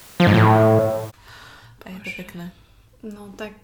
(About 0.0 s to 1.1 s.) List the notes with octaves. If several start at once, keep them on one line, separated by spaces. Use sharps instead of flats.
F3
G#2
A2